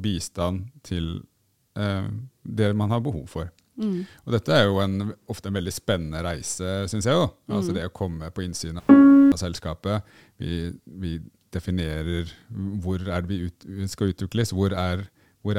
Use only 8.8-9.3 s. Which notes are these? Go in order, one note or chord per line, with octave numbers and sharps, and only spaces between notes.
C#4